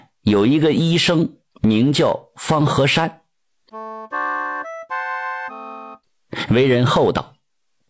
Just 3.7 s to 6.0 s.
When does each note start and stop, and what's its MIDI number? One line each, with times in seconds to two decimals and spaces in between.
3.72 4.05 57
4.12 4.61 62
4.12 4.61 66
4.12 4.61 72
4.12 4.61 74
4.64 4.82 76
4.90 5.47 72
4.90 5.47 78
4.90 5.47 81
4.90 5.47 84
5.49 5.94 57
5.49 5.94 60
5.49 5.94 87